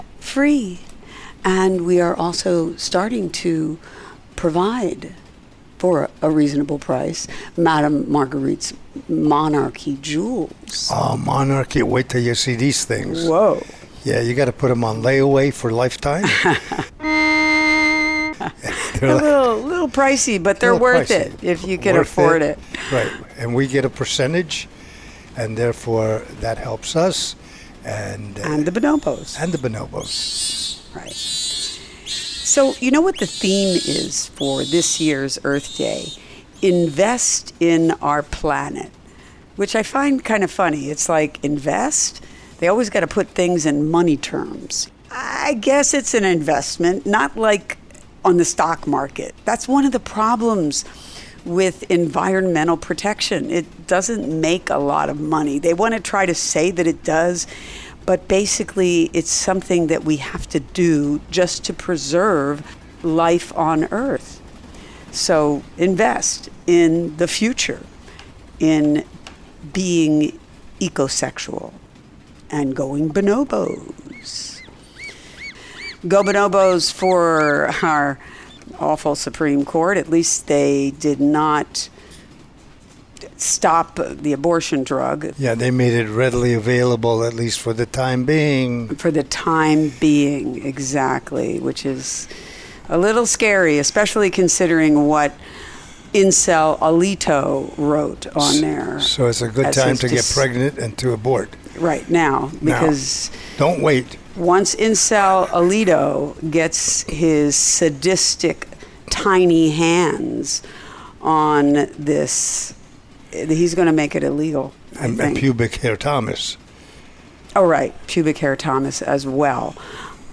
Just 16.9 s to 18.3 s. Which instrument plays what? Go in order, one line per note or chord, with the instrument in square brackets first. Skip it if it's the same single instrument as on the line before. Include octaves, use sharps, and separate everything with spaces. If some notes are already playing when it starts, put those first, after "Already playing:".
[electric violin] D#4 C7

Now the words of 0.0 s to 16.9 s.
free. And we are also starting to provide for a reasonable price Madame Marguerite's Monarchy jewels. Oh, monarchy! Wait till you see these things. Whoa. Yeah, you got to put them on layaway for lifetime.